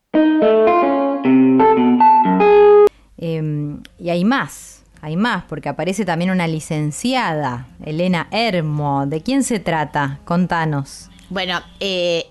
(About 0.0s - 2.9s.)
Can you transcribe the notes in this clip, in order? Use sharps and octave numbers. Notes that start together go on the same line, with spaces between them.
D#4
A3
F4
C#4
C3
A4
B2
A5
F#2
G#4